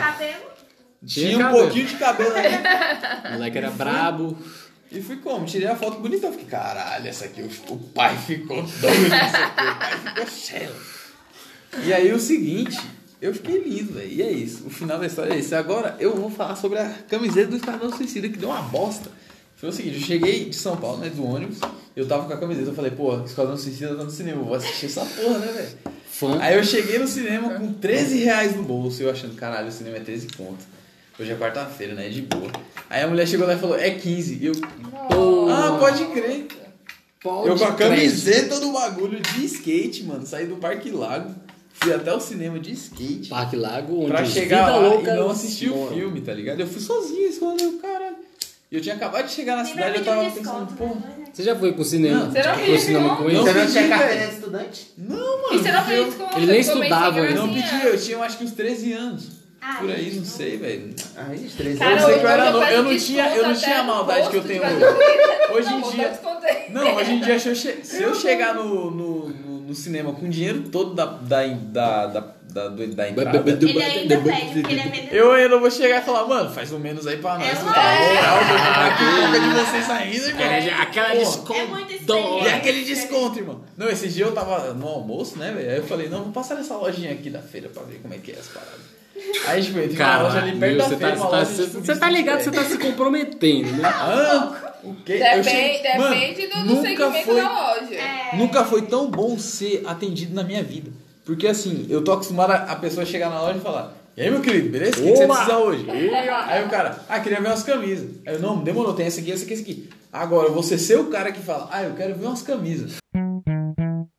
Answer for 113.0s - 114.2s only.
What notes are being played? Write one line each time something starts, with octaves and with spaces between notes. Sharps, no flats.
F#3
D#3
E3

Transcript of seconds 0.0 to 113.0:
cabelo. Tinha um cabelo. pouquinho de cabelo aí. O moleque era brabo. E fui como? Tirei a foto bonita. Eu fiquei, caralho, essa aqui, o, o pai ficou doido nessa aqui, o pai ficou cheio. E aí o seguinte, eu fiquei lindo, velho. E é isso. O final da história é esse. Agora eu vou falar sobre a camiseta do Esquadrão Suicida, que deu uma bosta. Foi o seguinte, eu cheguei de São Paulo, né, do ônibus, eu tava com a camiseta, eu falei, pô, Esquadrão Suicida tá no cinema, eu vou assistir essa porra, né, velho? Aí eu cheguei no cinema com 13 reais no bolso, eu achando, caralho, o cinema é 13 conto. Hoje é quarta-feira, né? De boa. Aí a mulher chegou lá e falou, é 15. E eu, Pô. ah, pode crer. Pode eu com a camiseta do bagulho de skate, mano. Saí do Parque Lago, fui até o cinema de skate. Parque Lago, onde Pra chegar lá Louca e não assistir o filme, tá ligado? Eu fui sozinho, escolheu, caralho. E eu tinha acabado de chegar na cidade, eu pedir um tava desconto, pensando, pô. né? Você já foi pro cinema? Não. Você não pro cinema com ele? Não Você não tinha carteira de estudante? Não, mano. E você não eu- fez com Ele nem estudava, Não pedi, eu tinha acho que uns 13 anos. Ah, por aí, gente, não sei, velho. Ai, gente, três Cara, Eu sei que eu era eu novo, peço eu não tinha- eu não tinha a maldade que eu tenho hoje. Hoje em Não, dia- não. Não, hoje em dia, se eu, che- se eu chegar no, no, no, no cinema com o dinheiro todo da, da, da, da, da, do- da entrada, Ele ainda pede, porque ele é vendedor. eu ainda vou chegar e falar, mano, faz o menos aí pra nós. É lógico. dão moral, comprar aqui pouca de vocês ainda, irmão. Aquela Pô, desconto. É muito E aquele desconto, irmão. Não, esse dia eu tava no almoço, né, velho? Aí eu falei, não, vou passar nessa lojinha aqui da feira pra ver como é que é as paradas. Aí, tipo, tinha uma loja ali perto da você feira, tá, você tá, loja, você- você tá ligado, você tá se comprometendo, né? Ah, o quê? Depende, cheguei- Mano, depende do, do nunca segmento foi- da loja. É. Nunca foi tão bom ser atendido na minha vida. Porque assim, eu tô acostumado a a pessoa chegar na loja e falar: E aí, meu querido, beleza? O que, que você precisa hoje? Aí o cara, ah, queria ver umas camisas. Aí eu, não, demorou, tem essa aqui, essa aqui, essa aqui. Agora, você ser o cara que fala, ah, eu quero ver umas camisas.